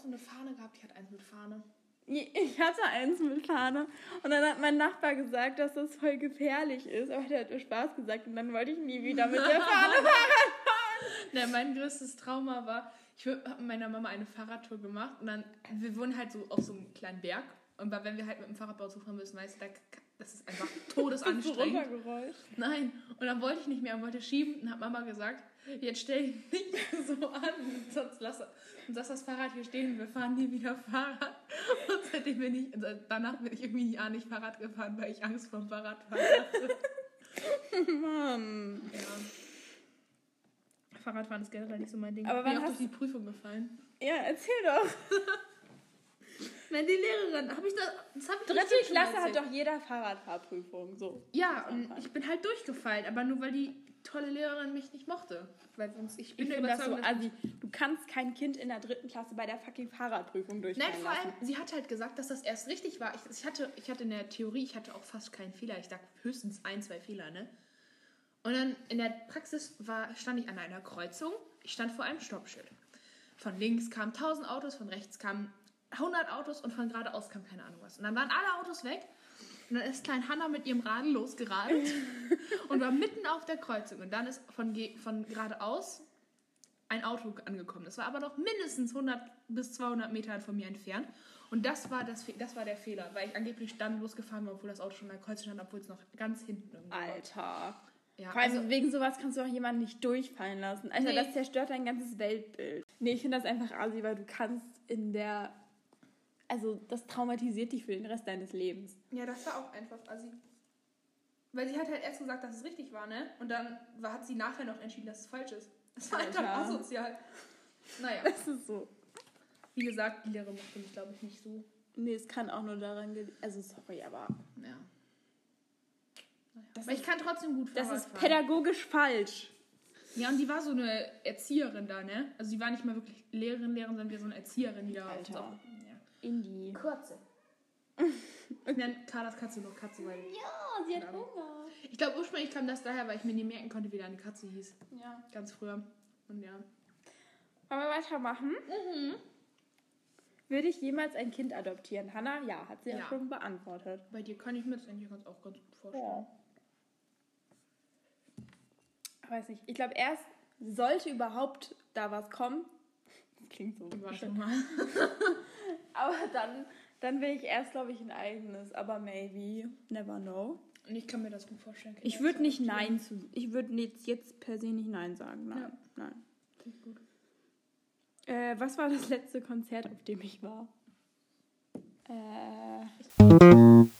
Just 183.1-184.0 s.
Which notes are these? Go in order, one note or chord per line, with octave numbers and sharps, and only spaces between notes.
G#2
E3
F3
A#2